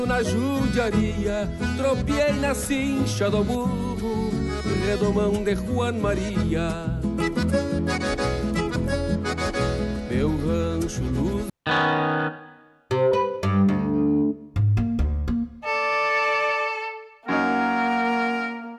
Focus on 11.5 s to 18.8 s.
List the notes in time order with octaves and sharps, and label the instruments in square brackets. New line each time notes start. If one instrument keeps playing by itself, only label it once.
[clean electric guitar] D#3 B3 C#4
[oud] C3
B4
G2
D2
[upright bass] G#2
A#3
D2
A#3
[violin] A4 [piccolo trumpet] D5
[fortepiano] F#2 C#4 D#4 [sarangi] A#3 [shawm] A#4 [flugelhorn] F#5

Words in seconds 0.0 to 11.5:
na judiaria, tropiei na cincha do burro, redomão de Juan Maria. Meu rancho, luz